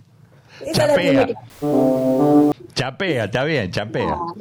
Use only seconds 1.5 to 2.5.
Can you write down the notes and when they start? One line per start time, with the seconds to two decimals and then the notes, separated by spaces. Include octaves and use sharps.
1.62 D3
1.73 C3
1.95 C3
2.19 D3
2.34 D3